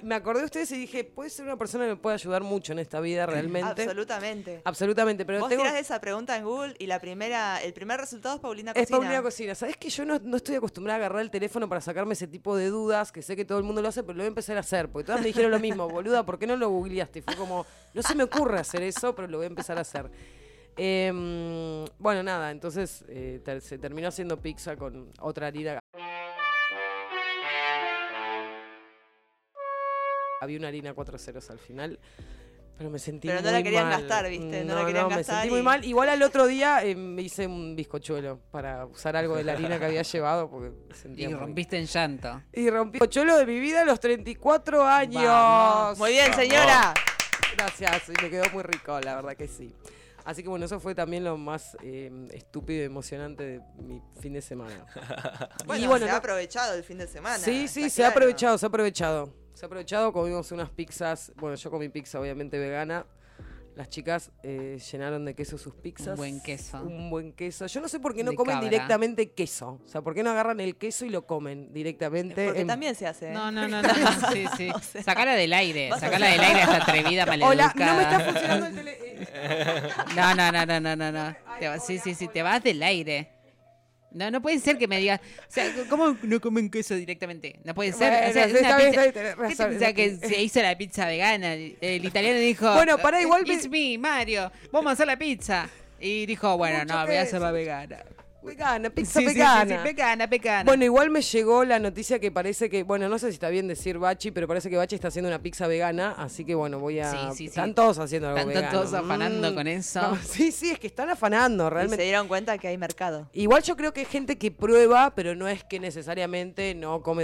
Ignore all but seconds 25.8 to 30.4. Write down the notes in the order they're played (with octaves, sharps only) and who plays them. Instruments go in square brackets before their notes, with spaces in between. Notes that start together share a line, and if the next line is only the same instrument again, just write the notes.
[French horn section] F3
D5
G2
F#4
D3
F4
A2
[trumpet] C#5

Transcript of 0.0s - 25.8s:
Me acordé de ustedes y dije, puede ser una persona que me puede ayudar mucho en esta vida realmente. Absolutamente. Absolutamente, pero Vos tengo... tirás esa pregunta en Google y la primera, el primer resultado es Paulina Es Cocina. Paulina Cocina. ¿Sabes que yo no, no estoy acostumbrada a agarrar el teléfono para sacarme ese tipo de dudas? Que sé que todo el mundo lo hace, pero lo voy a empezar a hacer. Porque todas me dijeron lo mismo, boluda, ¿por qué no lo googleaste? Fue como, no se me ocurre hacer eso, pero lo voy a empezar a hacer. Em, bueno, nada, entonces eh, ter- se terminó haciendo pizza con otra harina.